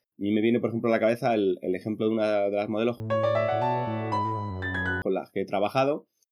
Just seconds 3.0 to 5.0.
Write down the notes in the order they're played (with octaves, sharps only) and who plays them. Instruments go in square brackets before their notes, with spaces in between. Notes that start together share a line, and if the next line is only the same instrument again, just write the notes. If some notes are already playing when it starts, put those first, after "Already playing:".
Already playing: [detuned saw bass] A2
[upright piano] C#5
D5
E5
[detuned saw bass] A2 [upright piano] F#5
[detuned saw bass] B2 [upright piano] A5
[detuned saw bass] A2
[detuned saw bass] G#2 [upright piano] B5
[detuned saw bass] A2
G#2
F#2
[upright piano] A6
G#6
F#6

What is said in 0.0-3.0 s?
Y me viene, por ejemplo, a la cabeza el, ejemplo de una de las modelos